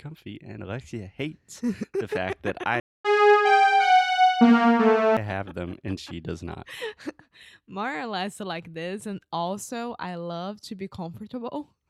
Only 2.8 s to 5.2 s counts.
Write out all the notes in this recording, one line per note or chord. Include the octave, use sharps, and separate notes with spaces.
G#4
G5
F#5
A#3
A3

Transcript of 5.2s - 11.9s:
have them and she does not. more or less like this and also i love to be comfortable